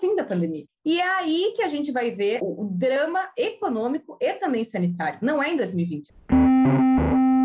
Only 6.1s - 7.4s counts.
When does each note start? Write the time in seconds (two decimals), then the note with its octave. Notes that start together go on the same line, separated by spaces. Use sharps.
6.32 D#2 C4
6.65 C#3
6.98 D#2